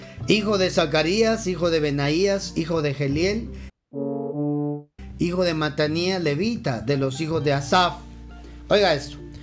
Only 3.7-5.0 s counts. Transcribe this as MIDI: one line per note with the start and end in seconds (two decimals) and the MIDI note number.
3.94 4.30 49
3.94 4.30 58
3.94 4.30 69
4.33 4.75 50